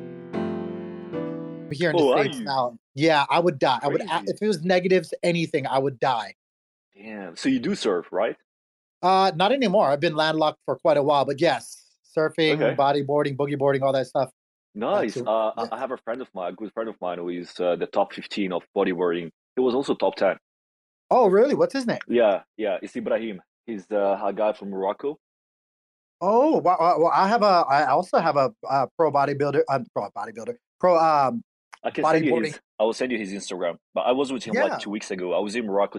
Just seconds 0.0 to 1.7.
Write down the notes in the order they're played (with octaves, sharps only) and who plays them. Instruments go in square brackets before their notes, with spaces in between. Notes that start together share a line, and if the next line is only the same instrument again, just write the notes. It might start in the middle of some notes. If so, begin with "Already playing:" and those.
Already playing: [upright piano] C3 F3 B3
G2 F3 A3 C4
E3 B3 D4